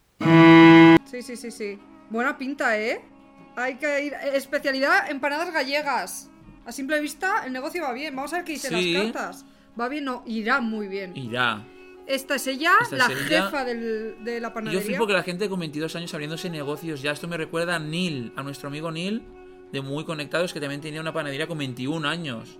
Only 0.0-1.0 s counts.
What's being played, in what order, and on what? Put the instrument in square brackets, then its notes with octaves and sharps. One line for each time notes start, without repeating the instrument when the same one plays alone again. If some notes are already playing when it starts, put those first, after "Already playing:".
[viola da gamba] E3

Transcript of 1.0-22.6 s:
once. Sí, sí, sí, sí. Buena pinta, ¿eh? Hay que ir. Especialidad empanadas gallegas. A simple vista, el negocio va bien. Vamos a ver qué dicen Sí. las cartas. Va bien, no, irá muy bien. Irá. Esta es ella, Esta la es ella. jefa del- de la Yo panadería. flipo que la gente con 22 años abriéndose negocios. Ya esto me recuerda a Neil, a nuestro amigo Neil, de Muy Conectados, que también tenía una panadería con 21 años.